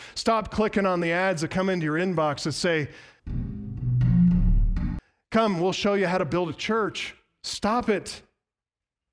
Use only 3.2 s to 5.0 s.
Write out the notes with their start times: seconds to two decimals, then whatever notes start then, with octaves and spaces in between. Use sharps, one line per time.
3.27 G#2 C3
3.77 B2
4.01 F3
4.27 D1 F#2
4.76 D4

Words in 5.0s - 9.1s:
Come, we'll show you how to build a church. Stop it.